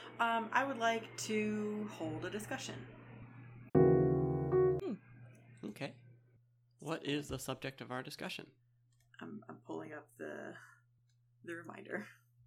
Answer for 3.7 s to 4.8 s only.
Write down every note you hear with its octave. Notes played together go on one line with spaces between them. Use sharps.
D#2 C#3 E3 F#4
F#4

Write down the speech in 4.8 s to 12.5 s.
Okay. What is the subject of our discussion? I'm I'm pulling up the the reminder.